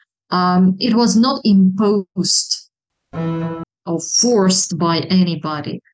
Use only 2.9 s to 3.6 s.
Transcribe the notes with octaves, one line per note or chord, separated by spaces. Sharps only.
E3